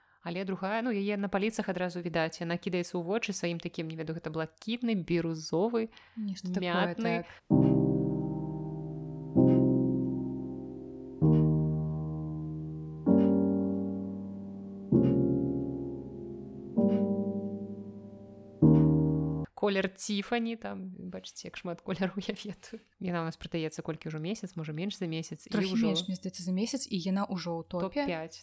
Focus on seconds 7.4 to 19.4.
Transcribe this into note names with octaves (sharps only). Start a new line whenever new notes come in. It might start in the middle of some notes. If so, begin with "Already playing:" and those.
C2 C3 D#3 G3
C2 C3 F3 C4 D#4
D#2 D#3 A#3
G2 G3 A#3 C#4
C#2 C3 F3 A#3 C#4
G#2 G3 A#3
D#2 D#3 A#3 C#4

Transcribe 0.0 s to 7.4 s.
але другая ну яе на паліцах адразу відаць яна кідаецца ў вочы сваім такім не веду гэта блакітны бірузовы мятны так.